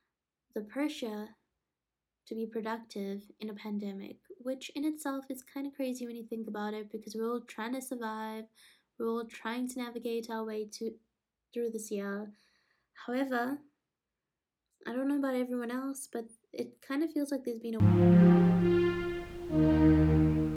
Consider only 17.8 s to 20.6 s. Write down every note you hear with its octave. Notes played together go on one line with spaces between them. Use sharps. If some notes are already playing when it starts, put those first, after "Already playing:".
Already playing: G#2 F3
G4
F4
D#2 D#3 D#4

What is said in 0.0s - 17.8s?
the pressure to be productive in a pandemic, which in itself is kind of crazy when you think about it because we're all trying to survive, we're all trying to navigate our way to through this year. However, I don't know about everyone else, but it kind of feels like there's been a